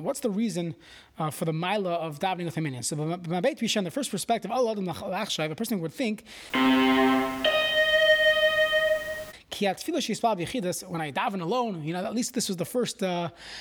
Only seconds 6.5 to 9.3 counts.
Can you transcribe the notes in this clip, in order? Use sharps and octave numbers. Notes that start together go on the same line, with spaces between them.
C3
D#5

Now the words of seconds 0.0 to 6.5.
What's the reason uh, for the mila of davening with minyan? So, b'mabeit rishon, the first perspective, Allah a person would think,